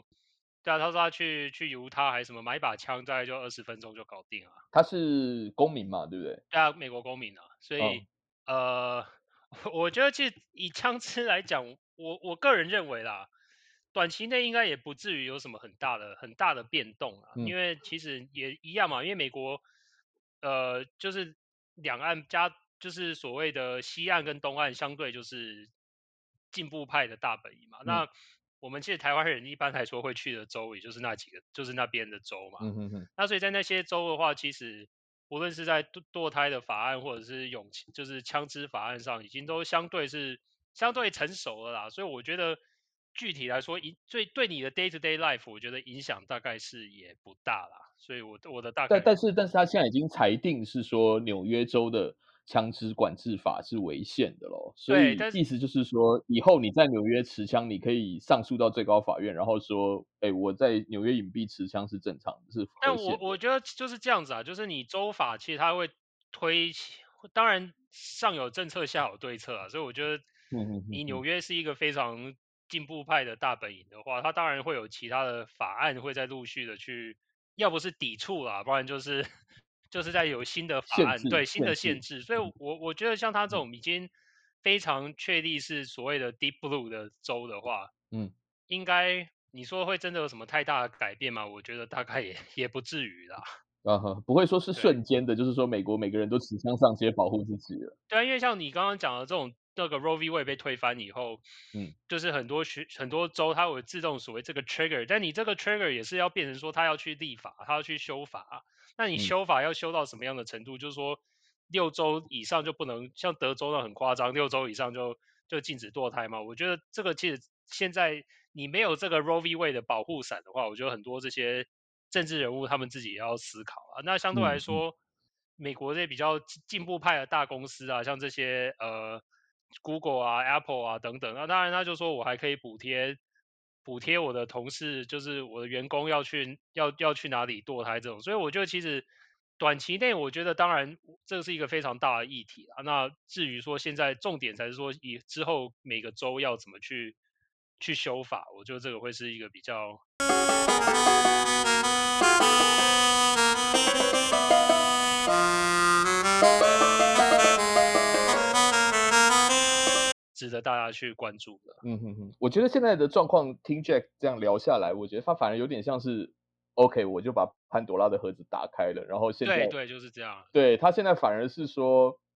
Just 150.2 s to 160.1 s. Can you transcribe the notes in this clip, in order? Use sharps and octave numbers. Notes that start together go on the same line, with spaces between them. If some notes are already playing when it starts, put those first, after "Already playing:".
Already playing: C#4
F#4 G#4
G4 A4
B3 G#4 A#4
A#3
G4 A4
B3
F#4 G#4
F#4 G#4
B3
A#3
B3
F4 F#4 G#4
B3 G4 A4
G#4 A#4
A#4 C5
A#3
B3
C4 A#4 C5
B4 C#5
C4
B4 C#5
C4 C5 D5
B3 D5 E5
D#5 F5
E5 F#5
F3 D#5 F5
F#3
G3
G#3 D#5 F5
A3 C#5 D#5
C5 D5
D#5 F5
B3
A#3 E5 F#5
D#5 F5
A3
C#5 D#5
G#3
D#5 F5
D5 E5
C5 D5
B3
A#3 B4 C#5
B3
A#3
A3
A#3
B3
C4
C#5
D5